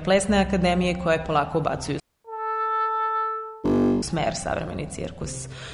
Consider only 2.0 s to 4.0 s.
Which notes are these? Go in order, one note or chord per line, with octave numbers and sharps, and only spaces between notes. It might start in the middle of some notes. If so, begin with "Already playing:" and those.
A4
G1